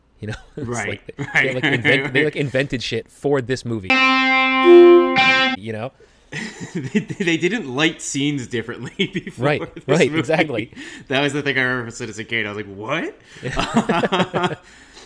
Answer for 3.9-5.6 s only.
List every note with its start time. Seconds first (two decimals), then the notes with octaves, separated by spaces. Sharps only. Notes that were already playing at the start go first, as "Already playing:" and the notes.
Already playing: C4
4.65 F4
5.18 C4